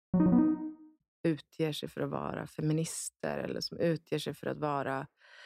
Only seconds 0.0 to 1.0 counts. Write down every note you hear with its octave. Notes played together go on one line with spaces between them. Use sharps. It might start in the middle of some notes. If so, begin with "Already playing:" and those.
F#3
D#4
F#3
B3
D#4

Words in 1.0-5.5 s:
utger sig för att vara feminister eller som utger sig för att vara